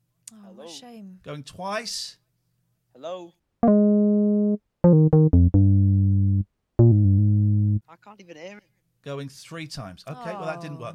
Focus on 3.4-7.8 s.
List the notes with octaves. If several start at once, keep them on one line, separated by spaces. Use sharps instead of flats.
A#3
G#3
F3
D#3
D#3
F2
G2
A#2
G#2
G2
G#2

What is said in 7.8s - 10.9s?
I can't even hear it. Going three times. Okay, well that didn't work.